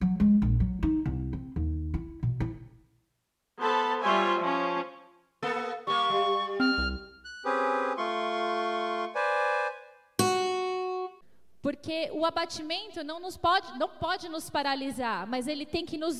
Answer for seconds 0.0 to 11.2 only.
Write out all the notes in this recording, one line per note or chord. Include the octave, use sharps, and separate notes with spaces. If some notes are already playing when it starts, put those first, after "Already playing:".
F#3
G#3
A#1
F#3
D#4
C2
C4
D#2
E4
B2
E4
B3 A4 C5 A5 B5
G3 F4 C5 C#5 E5 G#5
F3 C#4
A#3 B3 A4
G3 A#3 C#6
G3
C4 F6
C2
F#6
C4 C#4 G4 G#4 B4
A3 F4 C6 C#6
B4 C5 D5 G#5
F#4